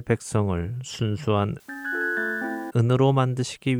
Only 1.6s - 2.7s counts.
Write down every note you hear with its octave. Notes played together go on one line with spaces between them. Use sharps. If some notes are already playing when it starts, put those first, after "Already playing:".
C#4 G6 A6
F#6 G#6
F4 A4
F#6 G#6
A3 G6 A6
C4 E4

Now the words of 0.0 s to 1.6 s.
백성을 순수한